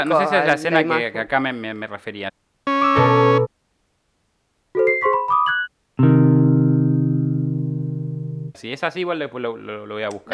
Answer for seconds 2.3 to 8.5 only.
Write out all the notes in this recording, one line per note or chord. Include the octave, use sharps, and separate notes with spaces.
C#4
D6 E6
B2 A4 A#4
F#4 A4 C5
C7
G#4 C5 C6 C#6 B6
B5
B5 D6 D#6
F#6 G#6 F#7
C3 D#3